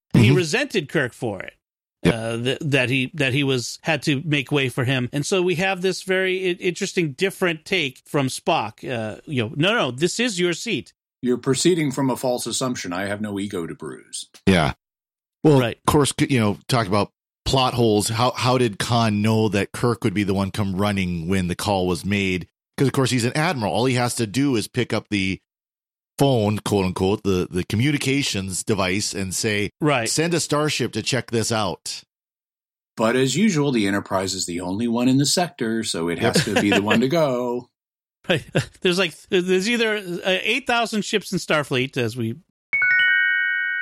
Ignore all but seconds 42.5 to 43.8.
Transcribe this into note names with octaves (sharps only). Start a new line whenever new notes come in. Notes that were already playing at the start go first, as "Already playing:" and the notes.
C#7
F#6
A#6
F#7
G6